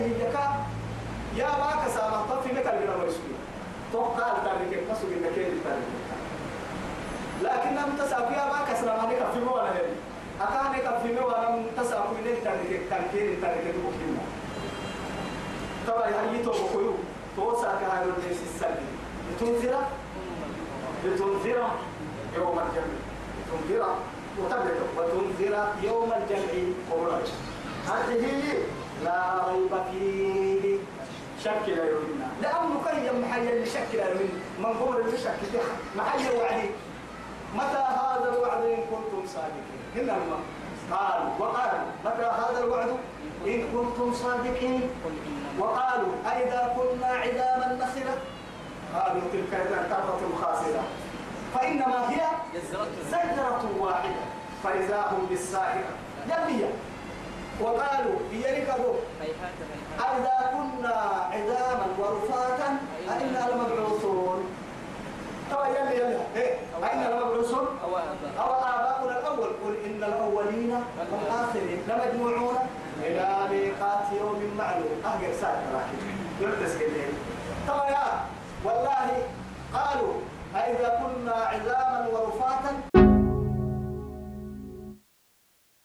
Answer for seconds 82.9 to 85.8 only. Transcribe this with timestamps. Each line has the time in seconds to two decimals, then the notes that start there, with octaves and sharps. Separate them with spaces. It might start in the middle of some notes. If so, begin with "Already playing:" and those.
82.94 G1 D2 C3 G#3 F#4